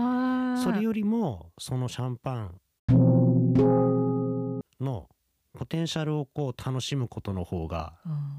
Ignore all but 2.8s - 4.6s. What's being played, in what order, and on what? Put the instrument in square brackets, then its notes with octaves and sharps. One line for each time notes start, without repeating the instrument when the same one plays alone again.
[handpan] B2 E3 F3 C4
C4 G#4